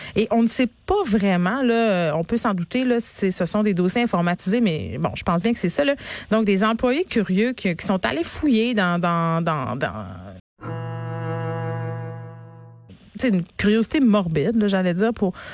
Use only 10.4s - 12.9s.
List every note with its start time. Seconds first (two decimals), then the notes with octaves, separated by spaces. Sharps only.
10.60 A#2 E3